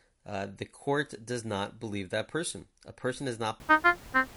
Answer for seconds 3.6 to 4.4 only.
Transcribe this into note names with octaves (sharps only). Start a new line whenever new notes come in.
D#4
F4
C4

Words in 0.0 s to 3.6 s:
Uh, the court does not believe that person. A person is not